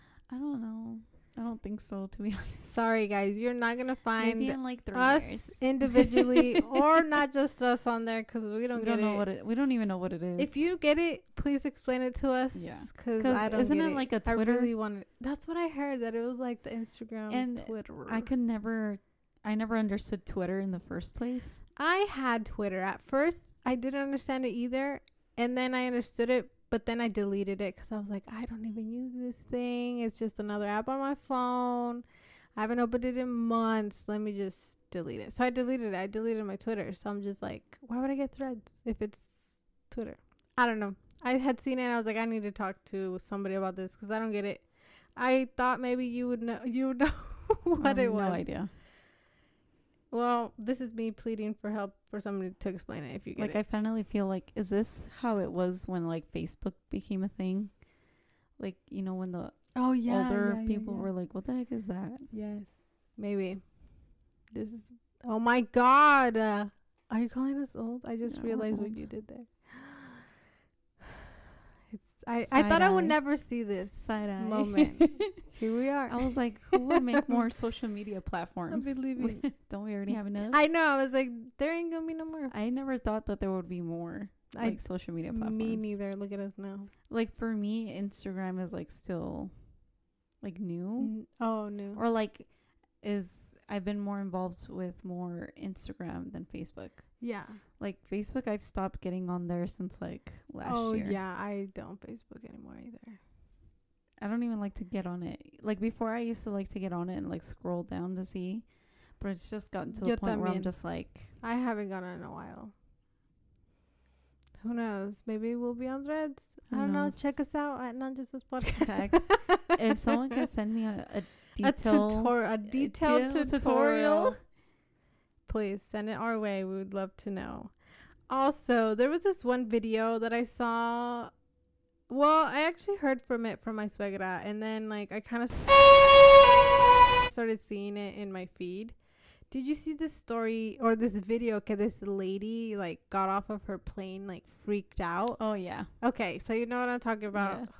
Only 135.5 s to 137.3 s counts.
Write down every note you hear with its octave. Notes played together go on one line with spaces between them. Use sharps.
C#5
C#5
B4
B4